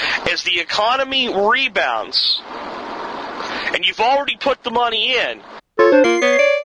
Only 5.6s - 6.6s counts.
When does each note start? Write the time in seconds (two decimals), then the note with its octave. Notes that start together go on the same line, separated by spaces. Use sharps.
5.79 F4 A4 C#5
5.92 D4 C5
6.04 A#3 F4 C7
6.21 B3 C#5
6.39 D5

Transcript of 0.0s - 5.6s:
As the economy rebounds, and you've already put the money in,